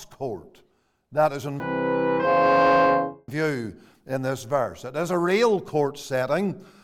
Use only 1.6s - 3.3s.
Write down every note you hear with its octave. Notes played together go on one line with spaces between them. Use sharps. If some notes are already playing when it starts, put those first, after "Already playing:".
Already playing: C2 C3 E3 B4
F#1 E2 C#3 C5